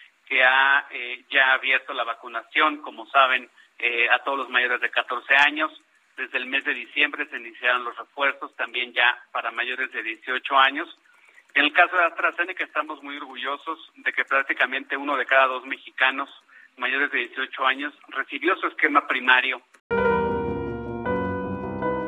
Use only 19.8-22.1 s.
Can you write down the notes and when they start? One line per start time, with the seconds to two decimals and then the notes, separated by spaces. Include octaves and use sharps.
19.91 G3 A#4
19.98 B4
20.05 E2 A#4
20.29 C#2
20.48 C#2
20.67 A#2
20.86 A#2
21.05 F#2 B4
21.25 F#2
21.43 C2
21.63 C2
21.82 D#4 B4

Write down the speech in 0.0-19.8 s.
que ha eh, ya abierto la vacunación, como saben, eh, a todos los mayores de 14 años. Desde el mes de diciembre se iniciaron los refuerzos, también ya para mayores de 18 años. En el caso de AstraZeneca estamos muy orgullosos de que prácticamente uno de cada dos mexicanos mayores de 18 años recibió su esquema primario